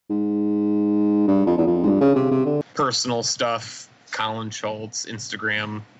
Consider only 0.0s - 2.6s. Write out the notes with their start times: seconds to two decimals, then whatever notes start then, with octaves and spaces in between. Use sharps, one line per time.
0.10 G#2
1.28 G2
1.47 F2
1.58 E2
1.67 F2
1.83 G#2
1.86 G2
2.01 C#3
2.16 C3
2.31 C3
2.46 D3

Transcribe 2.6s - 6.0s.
Personal stuff, Colin Schultz. Instagram,